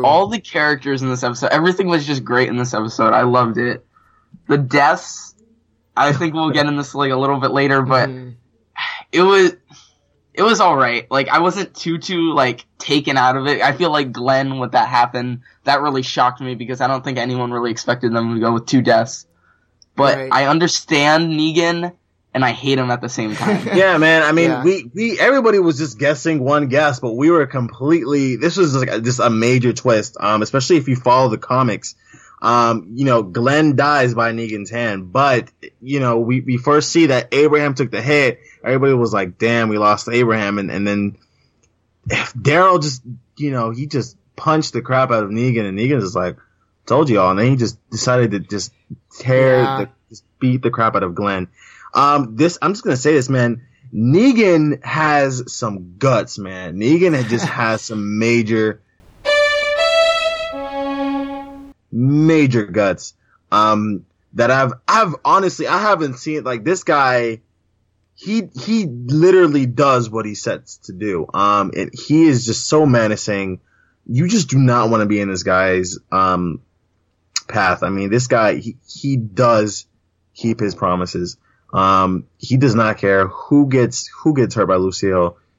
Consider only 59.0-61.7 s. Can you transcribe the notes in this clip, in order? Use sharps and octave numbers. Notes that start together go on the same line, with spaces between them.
D5
E5
C#4